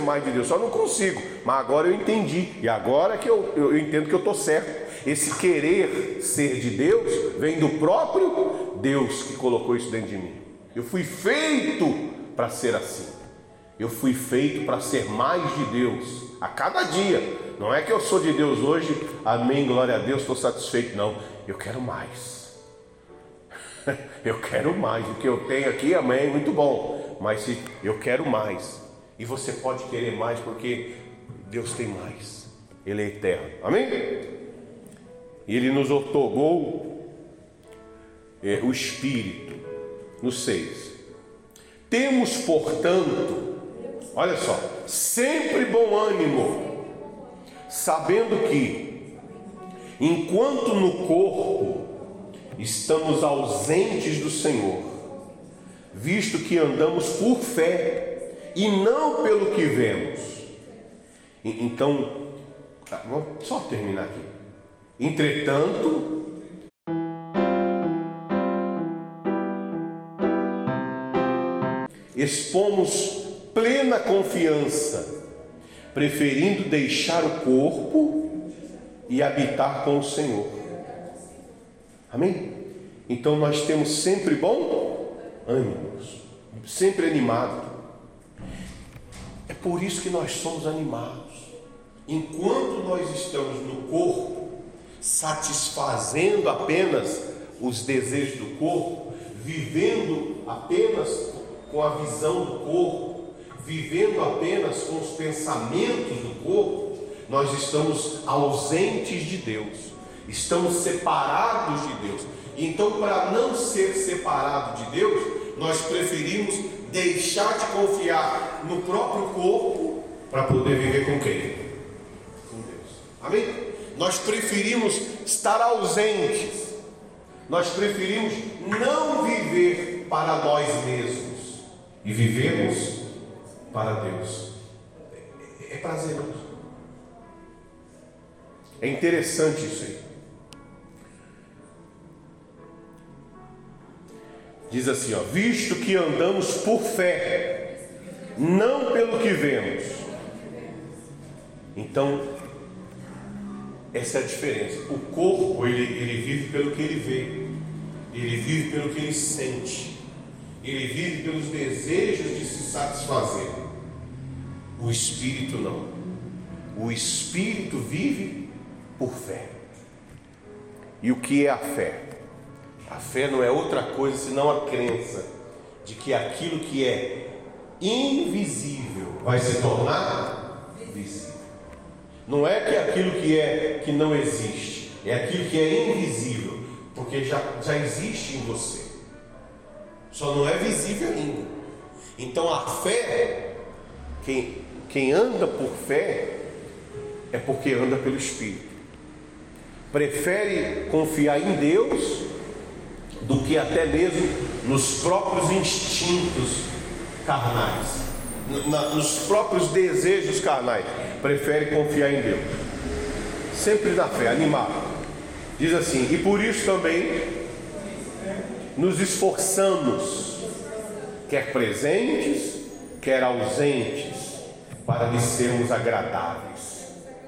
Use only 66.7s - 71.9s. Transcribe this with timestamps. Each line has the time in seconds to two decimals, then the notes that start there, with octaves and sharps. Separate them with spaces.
66.87 E3
67.34 G3 C4 F4
67.82 E3
68.30 G3 C4 F4
68.77 E3
69.25 G3 B3 E4 G4
69.72 E3
70.19 G3 B3 E4 G4
70.67 C3
71.14 F3 C4 G4
71.62 C3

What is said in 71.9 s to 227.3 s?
expomos plena confiança preferindo deixar o corpo e habitar com o Senhor. Amém? Então nós temos sempre bom ânimo, sempre animado. É por isso que nós somos animados. Enquanto nós estamos no corpo, satisfazendo apenas os desejos do corpo, vivendo apenas com a visão do corpo, vivendo apenas com os pensamentos do corpo, nós estamos ausentes de Deus, estamos separados de Deus. Então, para não ser separado de Deus, nós preferimos deixar de confiar no próprio corpo para poder viver com quem? Com Deus. Amém? Nós preferimos estar ausentes, nós preferimos não viver para nós mesmos e vivemos para Deus. É, é prazeroso. É interessante isso aí. Diz assim, ó, visto que andamos por fé, não pelo que vemos. Então, essa é a diferença. O corpo, ele, ele vive pelo que ele vê, ele vive pelo que ele sente, ele vive pelos desejos de se satisfazer. O espírito não. O espírito vive por fé. E o que é a fé? A fé não é outra coisa senão a crença de que aquilo que é invisível vai se tornar visível. Não é que aquilo que é que não existe, é aquilo que é invisível, porque já, já existe em você. Só não é visível ainda. Então a fé, quem quem anda por fé é porque anda pelo Espírito. Prefere confiar em Deus do que até mesmo nos próprios instintos carnais, nos próprios desejos carnais. Prefere confiar em Deus. Sempre na fé, animado. Diz assim: e por isso também nos esforçamos, quer presentes, quer ausentes para lhe sermos agradáveis.